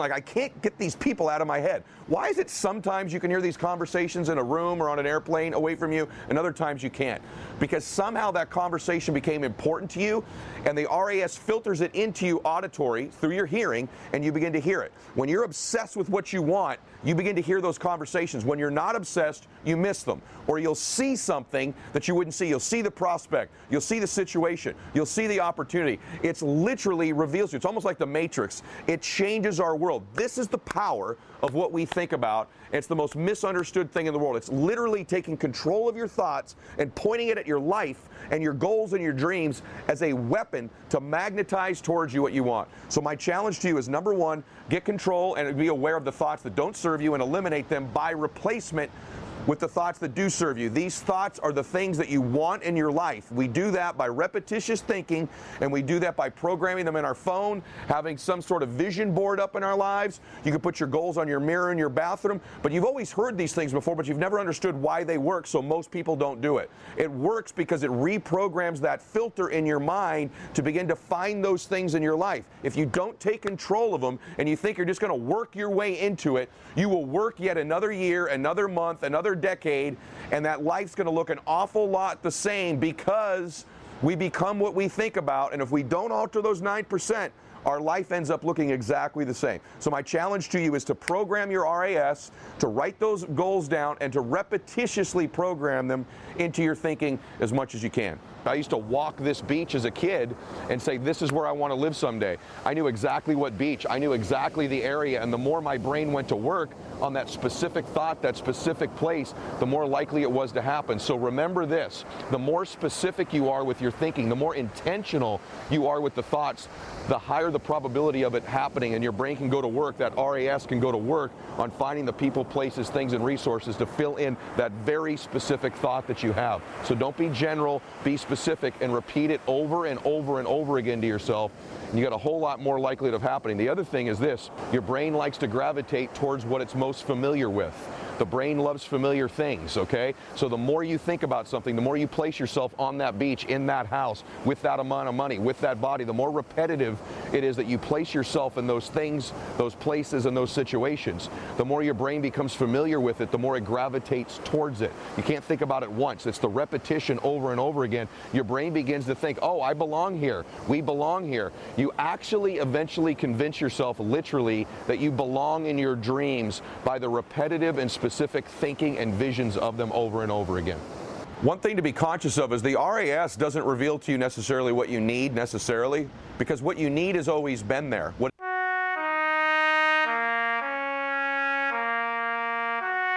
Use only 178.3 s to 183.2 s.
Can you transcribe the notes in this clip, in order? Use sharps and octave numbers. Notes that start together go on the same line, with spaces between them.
F#4
D#4
A#3
C#4
A#3
F#4